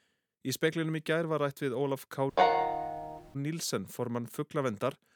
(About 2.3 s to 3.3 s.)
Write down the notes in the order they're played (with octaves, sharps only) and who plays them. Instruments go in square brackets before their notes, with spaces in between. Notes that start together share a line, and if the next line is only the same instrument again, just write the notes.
[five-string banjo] D#3 F4 F#5 A#5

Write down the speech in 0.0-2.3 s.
Í speklinum í gær var rætt við Ólaf K.